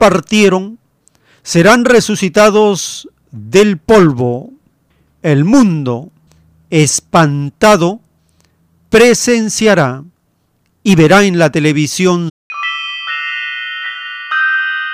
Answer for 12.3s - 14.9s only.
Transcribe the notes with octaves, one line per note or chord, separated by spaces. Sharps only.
D6 E6 D#7
D6 E6 B6 E7 G7
E6 F#6 A#6 C7 E7 F7
F#6 A#6 B6 F7
D#6 E6 G6 D#7